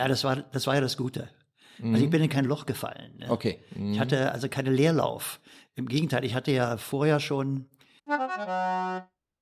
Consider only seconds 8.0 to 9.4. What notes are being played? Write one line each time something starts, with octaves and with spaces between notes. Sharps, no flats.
D4
C4
F#4
G#3
F#3